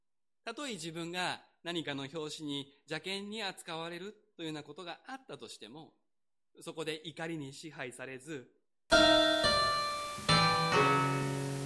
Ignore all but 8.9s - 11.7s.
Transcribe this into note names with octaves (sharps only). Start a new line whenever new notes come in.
D#4 E5 F5
D5
E3 D5 G5
C#3 F#3 F#4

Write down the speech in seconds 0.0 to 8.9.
たとえ自分が何かの表紙に邪険に扱われるというようなことがあったとしても、そこで怒りに支配されず、